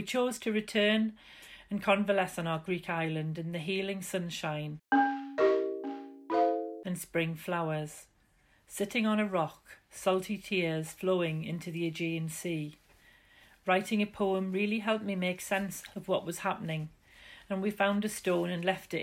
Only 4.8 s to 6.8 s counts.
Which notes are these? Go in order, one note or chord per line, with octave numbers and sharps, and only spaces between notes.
C#4
E4 G4 A#4 D#5
C#4
E4 A4 C5 F5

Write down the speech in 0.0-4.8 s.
chose to return and convalesce on our Greek island in the healing sunshine